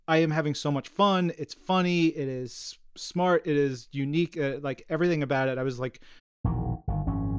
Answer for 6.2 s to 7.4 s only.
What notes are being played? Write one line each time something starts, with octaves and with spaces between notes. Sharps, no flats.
E1 A#1 D#3 E3
G1 D#3
G#1 F#2 F3 C#4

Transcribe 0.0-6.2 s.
I am having so much fun. It's funny. It is smart it is unique uh, like everything about it i was like